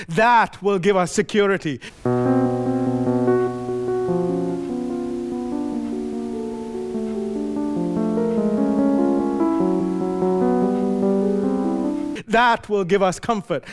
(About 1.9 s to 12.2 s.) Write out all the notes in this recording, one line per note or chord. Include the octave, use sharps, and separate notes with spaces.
B2
C4
C4
C4
B2
B2
F#4
F#4
F#4
F#4
F3
C#4
F4
B3
F4
F4
B3
D4
A#3
F#4
A#3
A4
A4
F#4
A3
G4
D4
D4
F3
A3
A#4
G#3
C#4
C#4
F4
C#4
E4
F#3
F#3
F#3
F#3
B3
G3
G3
G3
G#4
C4
E4
D4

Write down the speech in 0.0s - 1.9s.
That will give us security.